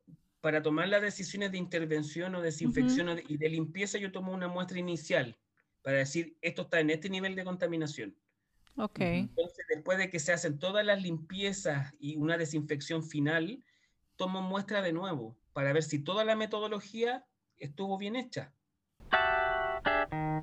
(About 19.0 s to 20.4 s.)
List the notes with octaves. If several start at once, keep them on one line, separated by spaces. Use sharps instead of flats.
F#4 G4 E5 F#5 A5
D4 G4 G#4 E5
D#3